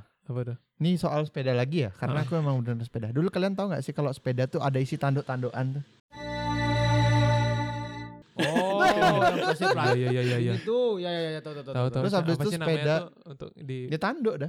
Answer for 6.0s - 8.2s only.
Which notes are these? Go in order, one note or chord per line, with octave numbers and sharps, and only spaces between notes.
A#1 D4 A5 B6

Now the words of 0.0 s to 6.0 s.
Apa tuh? Ini soal sepeda lagi ya, karena Ah. aku emang bener sepeda. Dulu kalian tahu nggak sih kalau sepeda tuh ada isi tanduk-tandukan tuh?